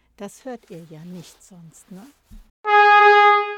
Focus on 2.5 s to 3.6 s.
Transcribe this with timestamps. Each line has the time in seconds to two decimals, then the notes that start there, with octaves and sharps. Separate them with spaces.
2.66 G#4
3.01 G#4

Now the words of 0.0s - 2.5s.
das hört ihr ja nicht sonst. Ne?